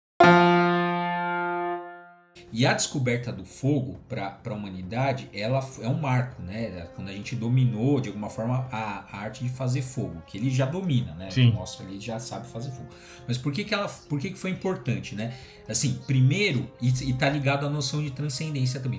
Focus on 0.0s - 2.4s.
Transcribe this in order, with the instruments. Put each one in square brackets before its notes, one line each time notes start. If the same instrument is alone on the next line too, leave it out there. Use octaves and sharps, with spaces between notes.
[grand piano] F3 F4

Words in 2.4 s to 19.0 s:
E a descoberta do fogo para a humanidade, ela é um marco, né? Quando a gente dominou de alguma forma a, a arte de fazer fogo, que ele já domina, né? Sim. Ali, já sabe fazer fogo. Mas por que que ela, por que que foi importante, né? Assim, primeiro, e, e tá ligado à noção de transcendência também.